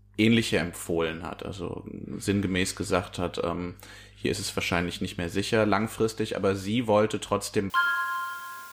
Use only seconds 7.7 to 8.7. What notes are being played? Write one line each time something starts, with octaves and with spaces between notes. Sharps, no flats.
C6 F6 G#6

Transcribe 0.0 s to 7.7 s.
Ähnliche empfohlen hat. Also sinngemäß gesagt hat, ähm, hier ist es wahrscheinlich nicht mehr sicher langfristig, aber sie wollte trotzdem